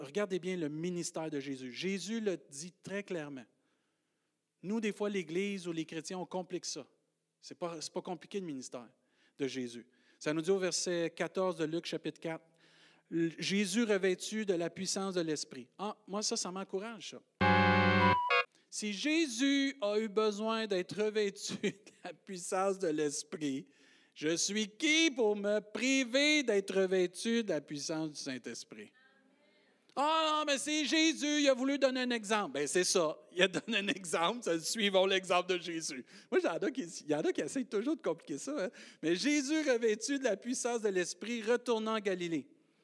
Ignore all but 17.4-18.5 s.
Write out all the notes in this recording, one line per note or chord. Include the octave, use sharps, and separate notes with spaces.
G2 F#3 C5 G#5
B5
B4 C#5 F5 D#6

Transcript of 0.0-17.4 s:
Regardez bien le ministère de Jésus. Jésus le dit très clairement. Nous, des fois, l'Église ou les chrétiens, on complique ça. Ce n'est pas, pas compliqué le ministère de Jésus. Ça nous dit au verset 14 de Luc chapitre 4. Jésus revêtu de la puissance de l'Esprit. Ah, moi, ça, ça m'encourage.